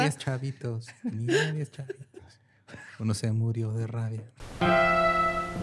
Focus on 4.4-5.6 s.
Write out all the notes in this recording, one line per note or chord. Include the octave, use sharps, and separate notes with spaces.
F3 E5 G5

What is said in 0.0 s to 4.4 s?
10 chavitos. Tenía 10 chavitos. Uno se murió de rabia.